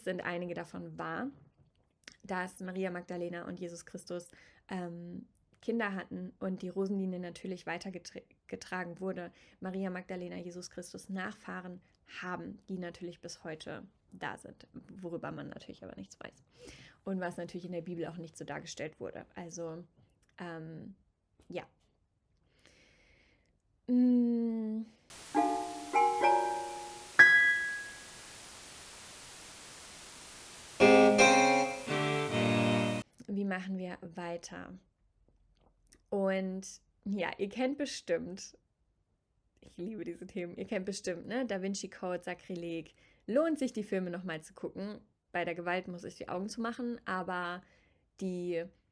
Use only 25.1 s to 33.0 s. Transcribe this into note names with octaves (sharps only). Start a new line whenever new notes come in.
D4 D#4 F#4 A4 F5
F#4 A#4 G5 G#5 C6
F4 F#4 C#5 D5 G#5 A#5
G#6 B6
G#2 C3
C#3 C4 C5
D3 A3 G4
G2 A#2 D#5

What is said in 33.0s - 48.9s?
wie machen wir weiter? Und ja, ihr kennt bestimmt, ich liebe diese Themen, ihr kennt bestimmt, ne? Da Vinci Code, Sakrileg, lohnt sich die Filme nochmal zu gucken. Bei der Gewalt muss ich die Augen zu machen, aber die,